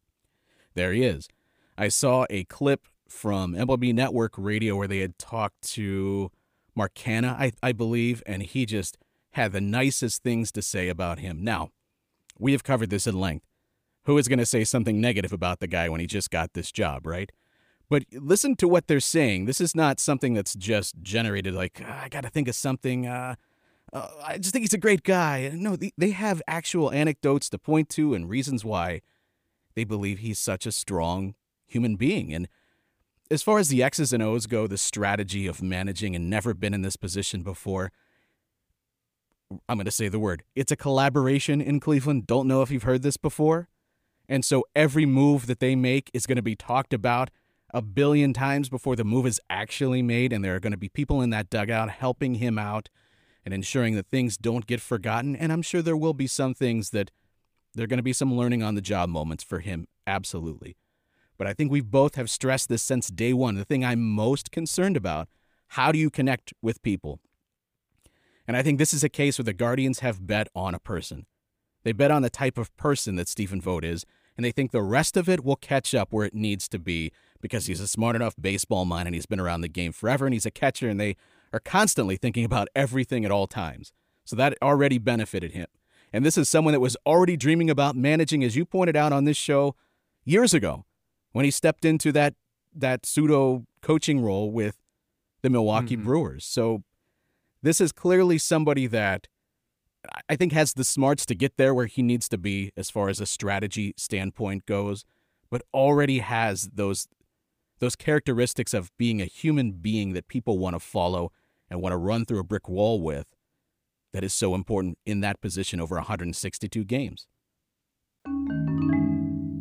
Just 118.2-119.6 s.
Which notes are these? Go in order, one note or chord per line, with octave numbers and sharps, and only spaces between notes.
D#2 C#4
D#3 A3
F#2 C#4
D#4
C#4
E3 G#3